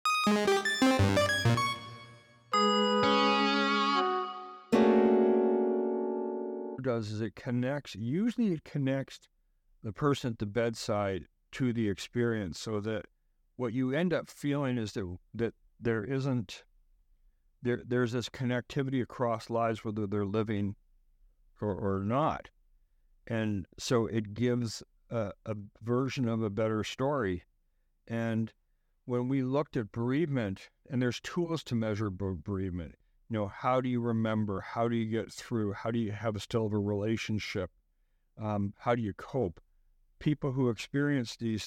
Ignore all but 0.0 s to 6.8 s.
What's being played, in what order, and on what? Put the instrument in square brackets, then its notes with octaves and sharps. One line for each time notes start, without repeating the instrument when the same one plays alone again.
[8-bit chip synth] D#6
G#3
G4
A6
C4
G2
D5
G#6
A#2
C#6
[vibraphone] G#3 G#4 [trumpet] B4 [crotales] D#6
[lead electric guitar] C#4
[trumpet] F#4
[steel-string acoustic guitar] A3 A#3 C#4 D4 F#4 G#4